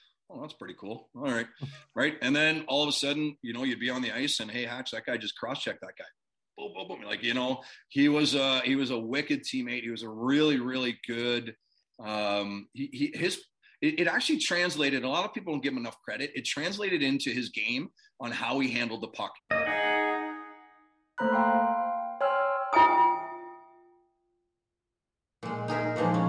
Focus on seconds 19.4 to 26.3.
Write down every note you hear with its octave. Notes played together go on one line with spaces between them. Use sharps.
A#3 D#5
D#4 G#4 F#5
A3 A#3 C5 A#5 B5 F#6
F5 G5 C6
C#5 G5 G#5 C6 E6 F6
F4 E5 G5 G#5 D#6
A#2 G#3
D#4 G#4 A#4 E5
A#2 E3 F3 G#3 A#3
C#4